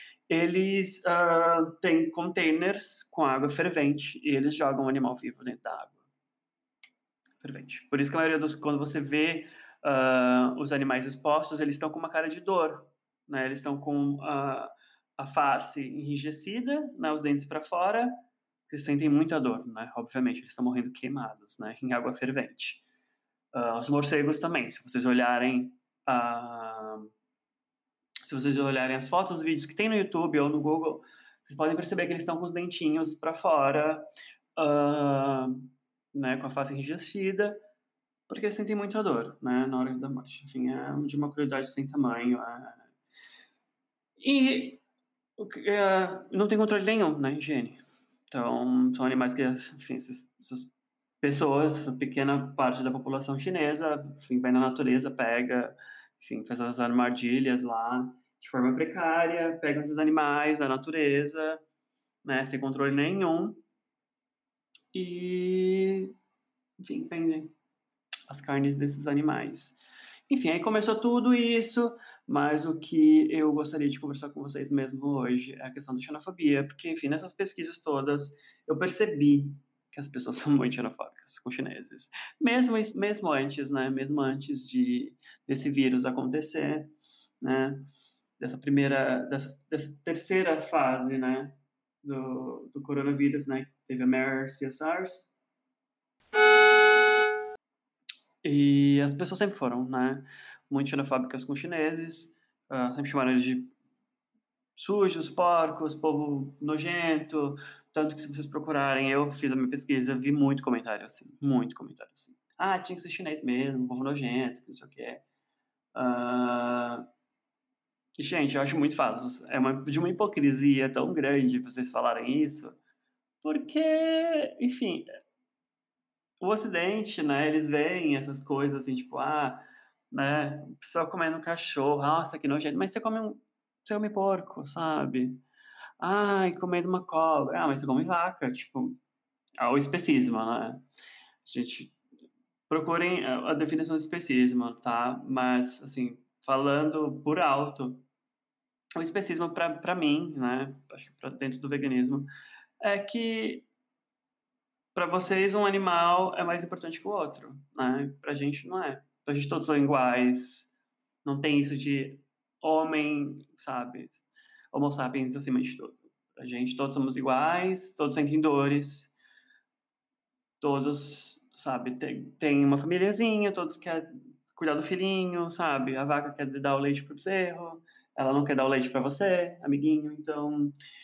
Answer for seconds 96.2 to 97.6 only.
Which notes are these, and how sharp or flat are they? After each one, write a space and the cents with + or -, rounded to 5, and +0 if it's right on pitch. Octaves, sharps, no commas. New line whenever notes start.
G#4 +45 F#5 +0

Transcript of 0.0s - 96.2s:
Eles uh, têm containers com água fervente e eles jogam o animal vivo dentro da água fervente. Por isso que a maioria dos. Quando você vê uh, os animais expostos, eles estão com uma cara de dor. Né? Eles estão com uh, a face enrijecida, né, os dentes para fora, eles sentem muita dor, né? Obviamente, eles estão morrendo queimados, né? Em água fervente. Uh, os morcegos também, se vocês olharem uh, se vocês olharem as fotos, os vídeos que tem no YouTube ou no Google, vocês podem perceber que eles estão com os dentinhos para fora, uh, né, com a face enrijecida, porque eles sentem muita dor, né, na hora da morte. Enfim, é de uma crueldade sem tamanho. É... E é, não tem controle nenhum na higiene. Então, são animais que, enfim, essas, essas pessoas, pequena parte da população chinesa, enfim, vai na natureza, pega, enfim, faz as armadilhas lá de forma precária, pega esses animais da natureza, né, sem controle nenhum, e, enfim, vendem as carnes desses animais. Enfim, aí começou tudo isso, mas o que eu gostaria de conversar com vocês mesmo hoje é a questão da xenofobia, porque, enfim, nessas pesquisas todas, eu percebi que as pessoas são muito xenofóbicas com chineses. Mesmo, mesmo antes, né, mesmo antes de, desse vírus acontecer, né, dessa primeira, dessa, dessa terceira fase, né, do, do coronavírus, né, que teve a MERS e a SARS,